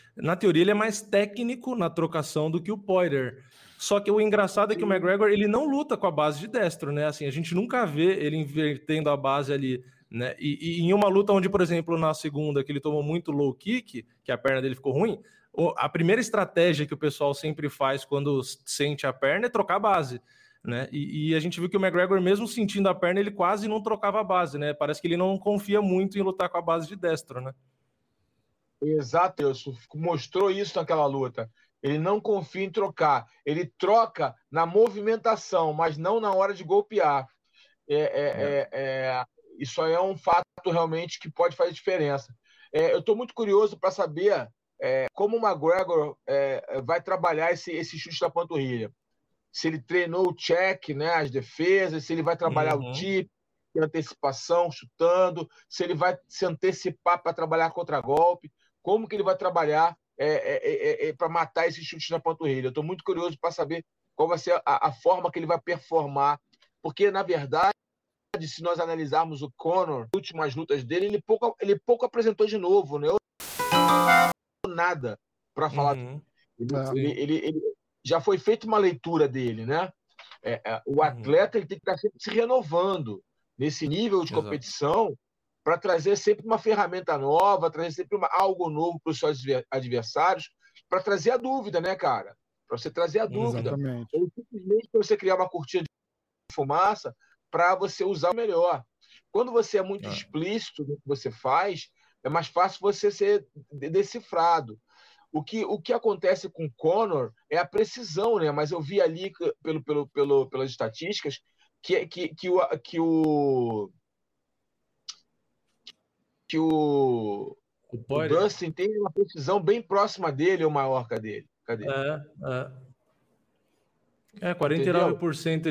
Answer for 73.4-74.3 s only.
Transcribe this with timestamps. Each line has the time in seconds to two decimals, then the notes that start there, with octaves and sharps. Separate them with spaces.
73.59 B4
73.72 F3 D4 G#5 B5 E6
73.88 D4 A#4 C5 D6 D#6
74.07 C4 F5 F#5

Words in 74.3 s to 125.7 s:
Nada para falar. Uhum. Ele, ele, ele, já foi feita uma leitura dele, né? É, é, o uhum. atleta ele tem que estar sempre se renovando nesse nível de competição para trazer sempre uma ferramenta nova, trazer sempre uma, algo novo para os seus adversários, para trazer a dúvida, né, cara? Para você trazer a dúvida. Exatamente. Ou simplesmente para você criar uma cortina de fumaça para você usar melhor. Quando você é muito é. explícito no que você faz, é mais fácil você ser decifrado. O que, o que acontece com o Conor é a precisão, né? Mas eu vi ali, pelo, pelo, pelo, pelas estatísticas, que, que, que, o, que o. Que o. O, o tem uma precisão bem próxima dele, ou maior que a dele. Cadê? É, é. É, 49% Entendeu?